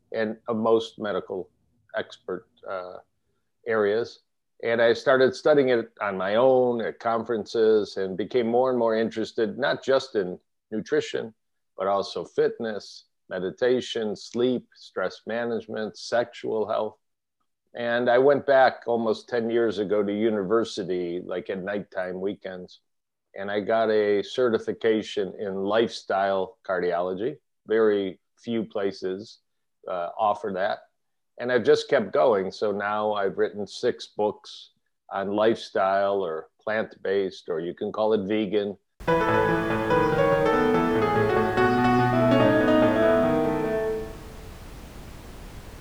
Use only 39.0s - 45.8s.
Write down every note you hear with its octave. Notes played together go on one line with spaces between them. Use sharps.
E3 B4
A4
A2
B4
E3
A2
D#3 B4
D#3
C#5
D#3
A4
B3
E3 A4
A2
G#4
A2
F#4
A2
B2 F#4
B2
F#4
B2
E4
A3
C#4
A2 D#4
B3
D#4
A2
E4
B3
D#3
A3
A3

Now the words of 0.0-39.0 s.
and of most medical expert uh, areas. And I started studying it on my own at conferences and became more and more interested, not just in nutrition, but also fitness, meditation, sleep, stress management, sexual health. And I went back almost 10 years ago to university, like at nighttime weekends, and I got a certification in lifestyle cardiology. Very few places uh, offer that. And I've just kept going. So now I've written six books on lifestyle or plant based, or you can call it vegan.